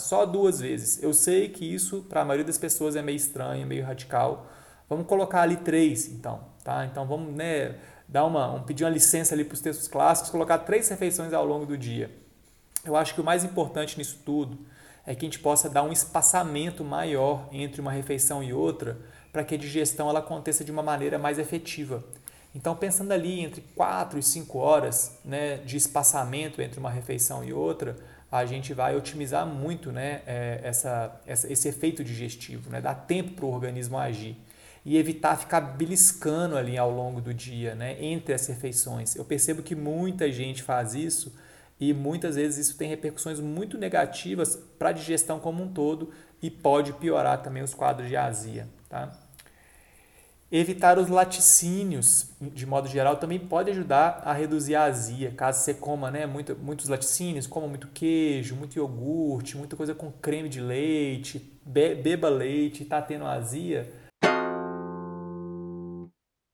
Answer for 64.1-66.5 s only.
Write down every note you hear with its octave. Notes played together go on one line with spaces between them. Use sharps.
F2 F3 F#4 D#5 F5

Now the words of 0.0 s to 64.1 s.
Só duas vezes. Eu sei que isso para a maioria das pessoas é meio estranho, meio radical. Vamos colocar ali três, então, tá? Então vamos, né, dar uma, um, pedir uma licença ali para os textos clássicos, colocar três refeições ao longo do dia. Eu acho que o mais importante nisso tudo é que a gente possa dar um espaçamento maior entre uma refeição e outra, para que a digestão ela aconteça de uma maneira mais efetiva. Então, pensando ali entre 4 e 5 horas né, de espaçamento entre uma refeição e outra, a gente vai otimizar muito né, é, essa, essa, esse efeito digestivo, né, dar tempo para o organismo agir e evitar ficar beliscando ali ao longo do dia, né, entre as refeições. Eu percebo que muita gente faz isso e muitas vezes isso tem repercussões muito negativas para a digestão como um todo e pode piorar também os quadros de azia. Tá? Evitar os laticínios, de modo geral, também pode ajudar a reduzir a azia. Caso você coma né, muito, muitos laticínios, coma muito queijo, muito iogurte, muita coisa com creme de leite, beba leite está tendo azia,